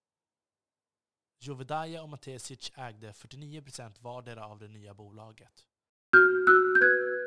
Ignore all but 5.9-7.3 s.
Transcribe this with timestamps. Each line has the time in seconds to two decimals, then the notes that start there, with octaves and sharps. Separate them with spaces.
6.13 F#4 F6 G6
6.47 F#4 E6 F#6
6.75 G6
6.81 B4 F#6 G#6